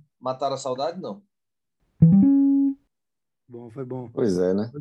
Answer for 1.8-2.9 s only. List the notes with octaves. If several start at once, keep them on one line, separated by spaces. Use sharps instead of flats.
E3
G3
C#4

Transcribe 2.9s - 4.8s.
Bom, foi bom. Pois é, né?